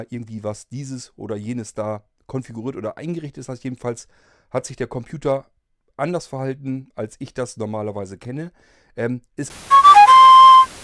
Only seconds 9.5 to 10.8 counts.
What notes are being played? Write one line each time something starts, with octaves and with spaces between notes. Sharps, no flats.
C#6
D6
G#5
C6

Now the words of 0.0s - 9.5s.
irgendwie was dieses oder jenes da konfiguriert oder eingerichtet hast. Jedenfalls hat sich der Computer anders verhalten, als ich das normalerweise kenne. Ähm, ist